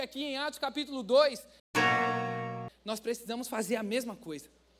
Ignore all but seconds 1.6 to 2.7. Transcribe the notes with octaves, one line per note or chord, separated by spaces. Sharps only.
B2 F#3 A#3 C#5 A#5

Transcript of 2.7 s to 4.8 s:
Nós precisamos fazer a mesma coisa.